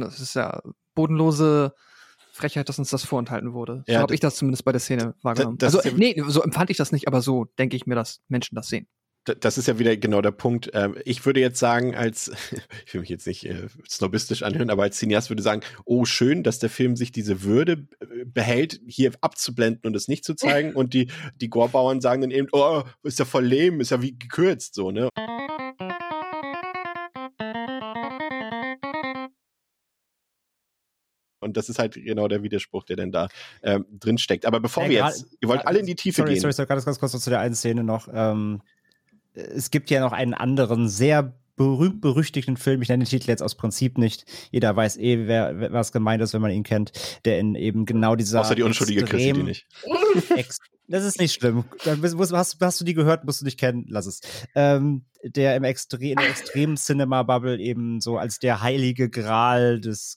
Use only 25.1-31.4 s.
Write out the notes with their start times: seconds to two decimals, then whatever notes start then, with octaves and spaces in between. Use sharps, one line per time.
25.17 A3
25.28 A#3
25.39 C#4
25.49 D#4
25.59 C4
25.80 F#3
25.90 F4
26.00 F4
26.11 D#4
26.22 F#4
26.33 D#4
26.43 C#4
26.54 F4
26.63 F#4
26.74 F#4
26.85 F4
26.95 F4
27.16 C4
27.40 A3
27.54 A#3
27.68 C4
27.81 A3
27.95 A#3
28.03 C#4
28.10 C4
28.20 D#4
28.31 C4
28.41 A3
28.52 A#3
28.62 C4
28.83 C#4
28.94 D#4
29.03 C4
29.15 C4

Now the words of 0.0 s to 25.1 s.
Das ist ja bodenlose Frechheit, dass uns das vorenthalten wurde. Ja, so habe ich das zumindest bei der Szene wahrgenommen. Also, nee, so empfand ich das nicht, aber so denke ich mir, dass Menschen das sehen das ist ja wieder genau der Punkt. Ähm, ich würde jetzt sagen, als, ich will mich jetzt nicht äh, snobistisch anhören, aber als Cineast würde sagen, oh, schön, dass der Film sich diese Würde äh, behält, hier abzublenden und es nicht zu zeigen. Und die, die Gorbauern sagen dann eben, oh, ist ja voll lehm, ist ja wie gekürzt, so, ne?